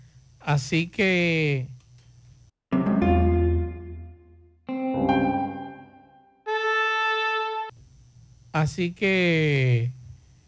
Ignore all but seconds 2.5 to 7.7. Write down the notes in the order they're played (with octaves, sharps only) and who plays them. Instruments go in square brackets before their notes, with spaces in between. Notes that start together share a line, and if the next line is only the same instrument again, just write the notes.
[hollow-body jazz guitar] C3 [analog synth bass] F#3
[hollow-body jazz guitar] F#2 [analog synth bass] G#3
[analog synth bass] E2 [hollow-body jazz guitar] F4
[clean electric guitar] C4
[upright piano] C#2 G2
[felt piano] G5
[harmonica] A4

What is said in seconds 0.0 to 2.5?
Así que,